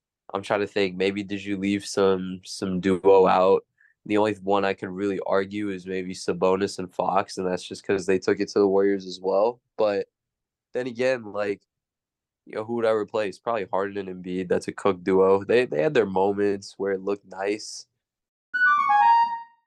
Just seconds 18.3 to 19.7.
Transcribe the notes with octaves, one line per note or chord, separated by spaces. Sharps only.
F#6
D6
C#6
G#5
A#5